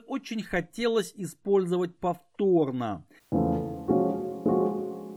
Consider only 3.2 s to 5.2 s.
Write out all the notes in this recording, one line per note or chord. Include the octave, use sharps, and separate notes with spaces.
E2 C#3 F3 A3
F3 G#3 C#4 F#4
F3 G#3 C#4 F#4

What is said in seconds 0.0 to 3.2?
очень хотелось использовать повторно.